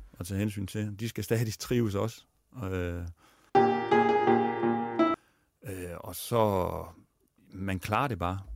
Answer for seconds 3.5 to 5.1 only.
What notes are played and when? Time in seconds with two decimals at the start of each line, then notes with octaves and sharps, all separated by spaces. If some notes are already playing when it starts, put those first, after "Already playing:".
3.55 A#2 G4
3.91 A#2 G#4
4.09 G#4
4.27 A#2 G4
4.63 A#2
4.99 E4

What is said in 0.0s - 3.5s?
at tage hensyn til. De skal stadig trives også. Øh,